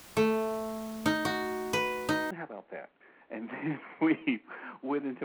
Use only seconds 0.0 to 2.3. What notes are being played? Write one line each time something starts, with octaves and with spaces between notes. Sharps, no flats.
A3
D#4
F#4
B4
D#4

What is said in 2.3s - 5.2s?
How about that? And then we went into